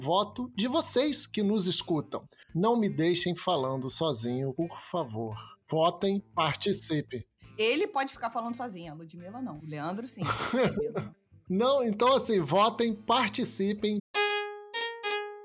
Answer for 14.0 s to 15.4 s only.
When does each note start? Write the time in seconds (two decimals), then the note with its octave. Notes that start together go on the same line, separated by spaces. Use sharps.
14.14 G#4
14.74 A#4
15.03 G#4